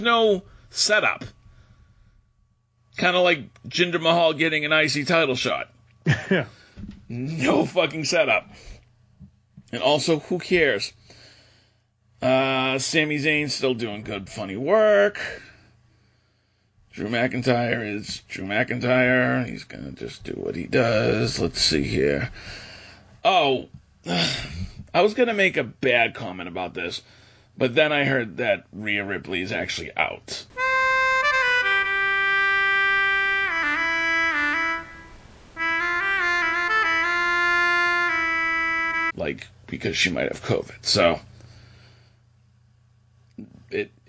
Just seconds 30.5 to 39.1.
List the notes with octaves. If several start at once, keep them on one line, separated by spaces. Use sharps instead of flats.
C5
D5
C5
B4
G4
G4
E4
D4
E4
D4
E4
E4
F4
G4
F4
E4
F4
A4
E4
F4
E4
E4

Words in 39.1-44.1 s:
like because she might have COVID. So it,